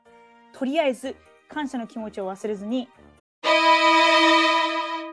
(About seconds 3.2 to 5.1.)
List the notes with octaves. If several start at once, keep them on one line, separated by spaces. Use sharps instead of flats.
E4 D#5